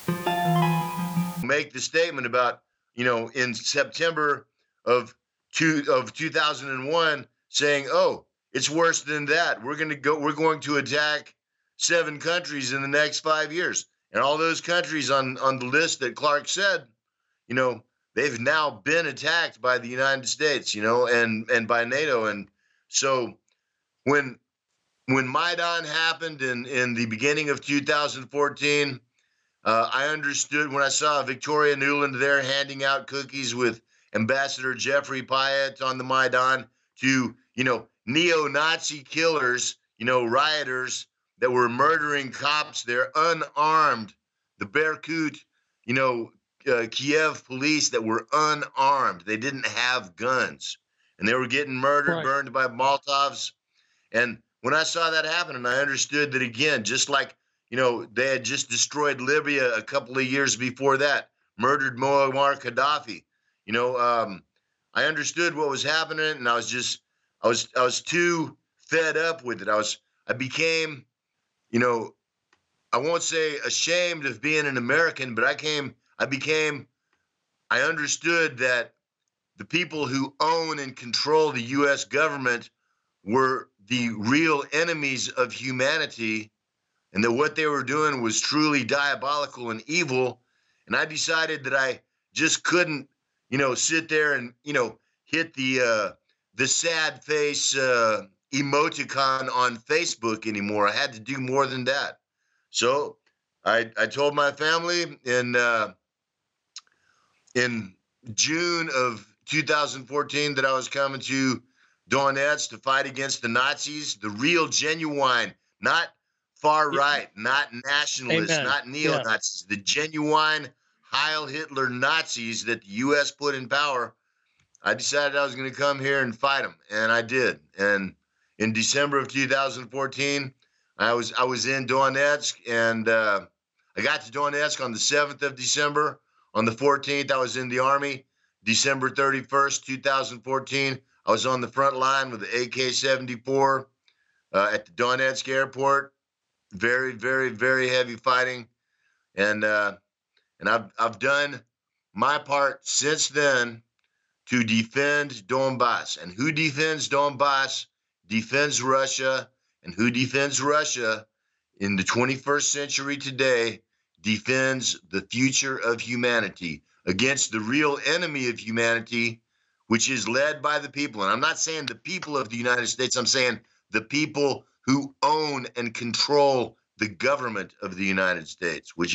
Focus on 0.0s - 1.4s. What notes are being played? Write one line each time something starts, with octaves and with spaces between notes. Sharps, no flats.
F3
F4 F5 A5
E3
C6
F3 G#5 B5
F3
F3
F3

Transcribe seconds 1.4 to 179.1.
make the statement about you know in September of two of 2001 saying, "Oh, it's worse than that. We're going to go. We're going to attack seven countries in the next five years." And all those countries on on the list that Clark said, you know, they've now been attacked by the United States, you know, and and by NATO. And so when when Maidan happened in in the beginning of 2014, uh, I understood when I saw Victoria Nuland there handing out cookies with Ambassador Jeffrey Pyatt on the Maidan to you know neo-Nazi killers, you know rioters that were murdering cops there unarmed. The Berkut, you know, uh, Kiev police that were unarmed. They didn't have guns, and they were getting murdered, right. burned by Molotovs. And when I saw that happen, and I understood that again, just like you know, they had just destroyed Libya a couple of years before that, murdered Muammar Gaddafi. You know, um, I understood what was happening, and I was just, I was, I was too fed up with it. I was, I became, you know, I won't say ashamed of being an American, but I came, I became, I understood that the people who own and control the U.S. government were the real enemies of humanity and that what they were doing was truly diabolical and evil. And I decided that I just couldn't, you know, sit there and, you know, hit the uh, the sad face uh, emoticon on Facebook anymore. I had to do more than that. So I I told my family and uh, in June of 2014 that I was coming to Donetsk to fight against the Nazis, the real, genuine, not far right, not nationalists, Amen. not neo Nazis, yeah. the genuine Heil Hitler Nazis that the U.S. put in power. I decided I was going to come here and fight them, and I did. And in December of 2014, I was I was in Donetsk, and uh, I got to Donetsk on the 7th of December. On the 14th, I was in the army. December 31st, 2014, I was on the front line with the AK-74 uh, at the Donetsk airport very, very, very heavy fighting, and uh, and I've I've done my part since then to defend Donbass. And who defends Donbass defends Russia, and who defends Russia in the 21st century today defends the future of humanity against the real enemy of humanity, which is led by the people. And I'm not saying the people of the United States, I'm saying the people who own and control the government of the United States, which